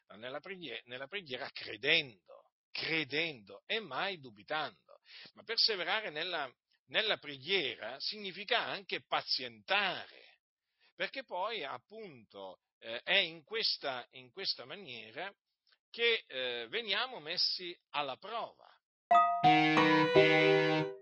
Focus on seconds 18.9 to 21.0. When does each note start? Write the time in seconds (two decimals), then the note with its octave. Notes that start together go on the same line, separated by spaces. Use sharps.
19.11 F5 A#5 D#6
19.44 D#3 F#5
19.77 B4 A#5 B5 C#6 D6 A#6 D7
20.15 D#3 G4 D#5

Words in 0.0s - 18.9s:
nella preghiera, nella preghiera credendo, credendo e mai dubitando. Ma perseverare nella, nella preghiera significa anche pazientare, perché poi appunto eh, è in questa, in questa, maniera che eh, veniamo messi alla prova.